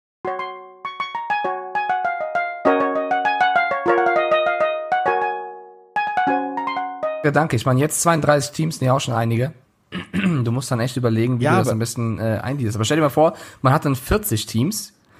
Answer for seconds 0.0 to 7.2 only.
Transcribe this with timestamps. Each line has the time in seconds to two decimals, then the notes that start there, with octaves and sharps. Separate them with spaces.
0.25 F#4 C#5 C6
0.39 C6
0.85 C#6
1.00 C#6
1.15 A#5
1.30 G#5
1.44 F#4 C#5
1.75 G#5
1.90 F#5
2.05 F5
2.21 D#5
2.35 F5
2.65 C#4 F#4 A#4 C#5 D#5
2.80 C#5
2.95 D#5
3.11 F#5
3.25 G#5
3.41 F#5
3.56 F5
3.71 C#5
3.86 F4 A#4 C#5
3.98 F#5
4.06 F5
4.16 D#5
4.32 D#5
4.46 F5
4.60 D#5
4.92 F#5
5.06 F#4 A#4 C#5 G#5
5.22 G#5
5.96 G#5
6.07 G#5
6.17 F#5
6.27 C#4 F#4 C5 G#5
6.57 A#5
6.67 C6
6.76 F#5
7.03 D#5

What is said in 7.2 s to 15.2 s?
Gedanke. Ich meine, jetzt 32 Teams, nee, auch schon einige. Du musst dann echt überlegen, wie ja, du das am besten äh, eindienst. Aber stell dir mal vor, man hat dann 40 Teams